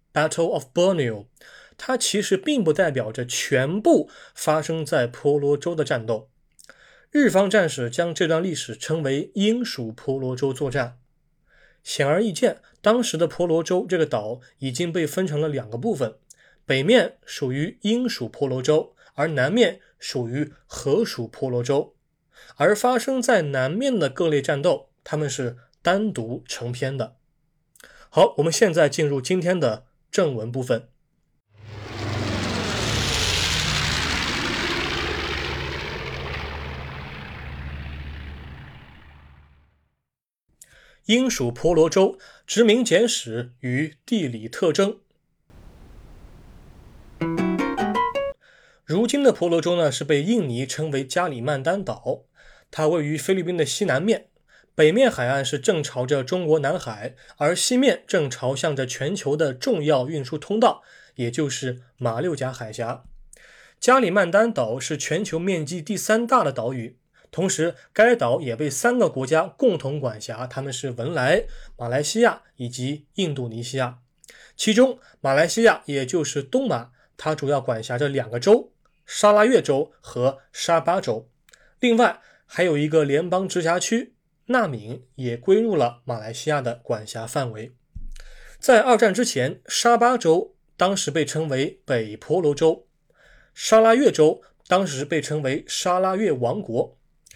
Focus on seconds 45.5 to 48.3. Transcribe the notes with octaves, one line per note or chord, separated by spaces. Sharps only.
E3
G2 F#3 E4
C#4 D#4 F4 A#4 C5
G#3 A3 G4 D#5 F#5 G5
A#4 B5 C6
C#5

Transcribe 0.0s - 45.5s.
（Battle of Borneo），它其实并不代表着全部发生在婆罗洲的战斗。日方战士将这段历史称为英属婆罗洲作战。显而易见，当时的婆罗洲这个岛已经被分成了两个部分，北面属于英属婆罗洲，而南面属于荷属婆罗洲。而发生在南面的各类战斗，他们是单独成篇的。好，我们现在进入今天的正文部分。英属婆罗洲殖民简史与地理特征。